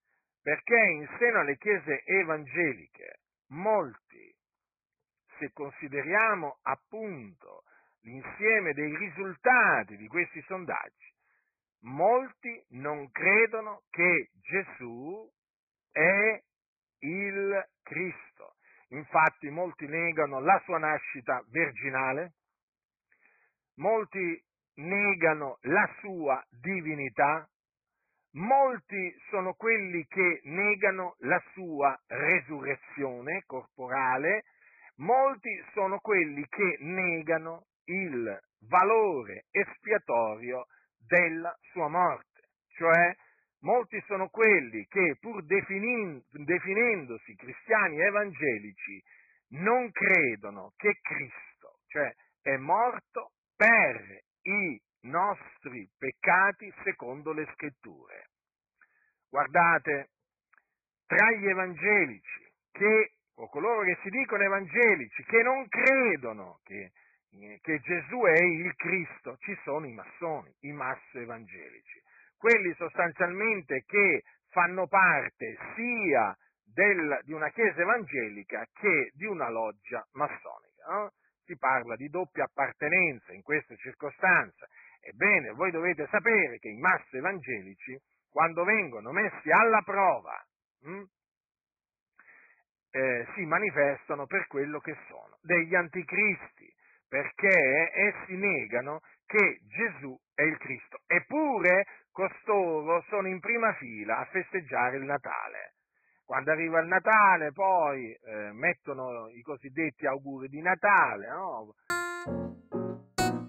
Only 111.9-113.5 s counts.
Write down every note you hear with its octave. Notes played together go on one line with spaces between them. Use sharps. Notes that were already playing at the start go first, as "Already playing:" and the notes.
Already playing: F4
F1 F2 F3 A#3 C#4
A#2 F#3 C#4 G#4
A#2 F3 B3 D#4 F#4